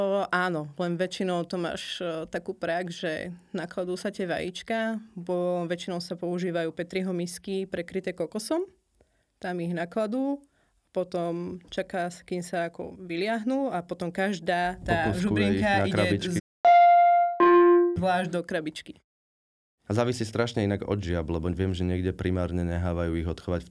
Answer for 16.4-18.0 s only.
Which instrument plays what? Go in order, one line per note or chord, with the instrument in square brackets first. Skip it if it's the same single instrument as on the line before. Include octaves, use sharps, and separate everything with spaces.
[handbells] F5
F4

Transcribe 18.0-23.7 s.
zvlášť do krabičky. A závisí strašne inak od žiab, lebo viem, že niekde primárne nehávajú ich odchovať v